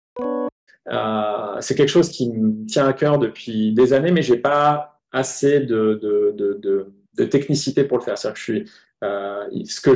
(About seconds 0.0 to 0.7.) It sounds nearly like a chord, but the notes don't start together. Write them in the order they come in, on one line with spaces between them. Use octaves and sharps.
B4 B3 C#5 D4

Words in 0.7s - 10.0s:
Euh, c'est quelque chose qui me tient à cœur depuis des années, mais j'ai pas assez de, de, de, de, de technicité pour le faire. C'est-à-dire que je suis, euh, ce que